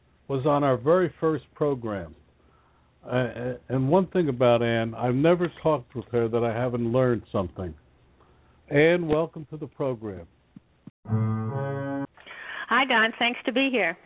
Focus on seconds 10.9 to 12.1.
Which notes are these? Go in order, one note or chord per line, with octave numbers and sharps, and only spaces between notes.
A2
C#3